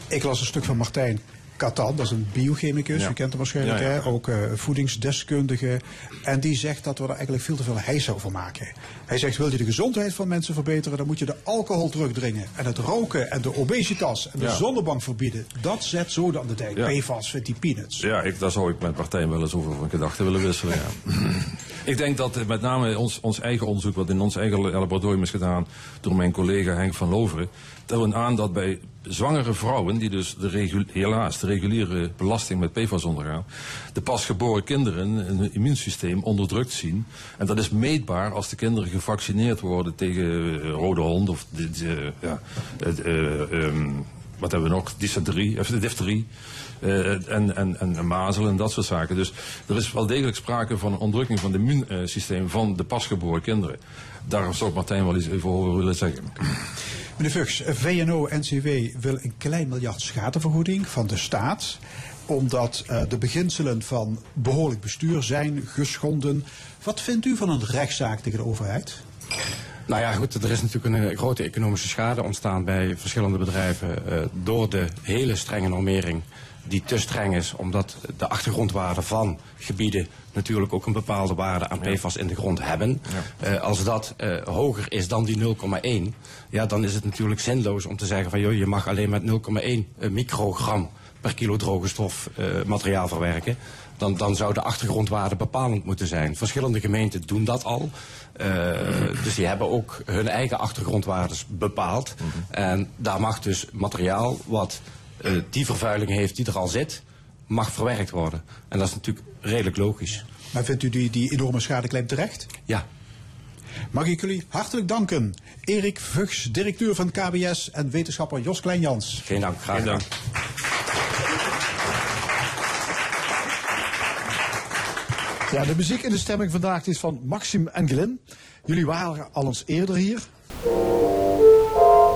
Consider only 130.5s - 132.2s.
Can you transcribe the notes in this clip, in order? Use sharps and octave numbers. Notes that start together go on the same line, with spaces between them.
B1 A2 F3 A#4
C#2 G2
A4
G#4 A#4 C5 C#5 E5 F5